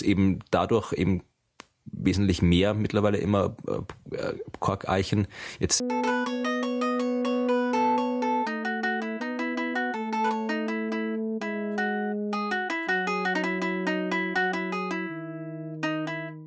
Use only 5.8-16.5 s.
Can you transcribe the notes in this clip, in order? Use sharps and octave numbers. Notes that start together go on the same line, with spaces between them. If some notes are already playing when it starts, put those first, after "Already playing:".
Already playing: B3
A4
A4
B4
B3 C#5
D#5
C#5
D#5
C#5
C#5
B4
A4
C#5
A4
A3 D#4
F#4
F#4
E4
B3 D#4
E4
E4
F#4
A3 A4
A4
B4
C#5
D#4
E4
E4
G#3 E4
F#4
G#4
F#4
E4
F#3 F#4
G#4
F#4
D#4
E4
E4
D#4
E4
F#3 F#4
E4
G#4
E4
D#3
D#4
E4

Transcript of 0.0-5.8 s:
eben dadurch eben wesentlich mehr mittlerweile immer äh, Korkeichen jetzt